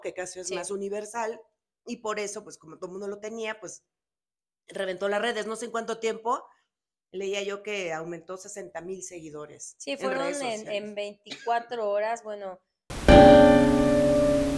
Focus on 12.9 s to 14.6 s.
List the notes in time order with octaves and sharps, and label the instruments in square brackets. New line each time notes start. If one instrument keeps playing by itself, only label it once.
[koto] C#3 D4 [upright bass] B3 C#4 [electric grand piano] D5 [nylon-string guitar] G5